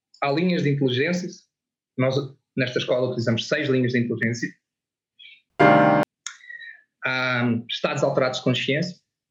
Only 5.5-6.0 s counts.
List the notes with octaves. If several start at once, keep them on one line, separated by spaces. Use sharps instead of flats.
D2 C3 D#3 G3 D4 F5